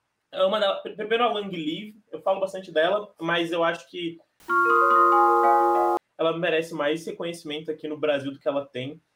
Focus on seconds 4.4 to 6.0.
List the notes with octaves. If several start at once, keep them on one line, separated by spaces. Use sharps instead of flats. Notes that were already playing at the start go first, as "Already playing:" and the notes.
F4 C#6 F6
A#4 C6 D#6
C#5
C6 D#6
F4
F4 G#5 C6
A#4
C#5 F5 G#5
F4
F4 D#5 F#5